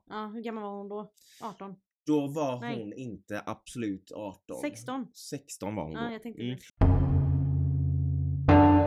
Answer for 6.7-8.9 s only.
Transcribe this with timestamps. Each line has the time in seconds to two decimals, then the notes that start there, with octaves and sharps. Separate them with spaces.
6.81 F#2 C#3
6.96 F2
7.09 E2
7.22 F2
8.48 F#2 D3